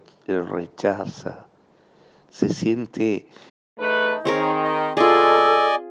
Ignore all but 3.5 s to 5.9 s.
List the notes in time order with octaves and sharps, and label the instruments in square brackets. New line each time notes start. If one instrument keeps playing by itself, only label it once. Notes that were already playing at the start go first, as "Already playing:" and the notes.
[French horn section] E2 A3 B4 [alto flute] D#4
[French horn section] D#3 [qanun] C4 G#4 A#4 [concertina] C#5
[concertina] D#5
[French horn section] D2 B2 [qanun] F4 G#4 [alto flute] A4 [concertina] D5 D#5 G#5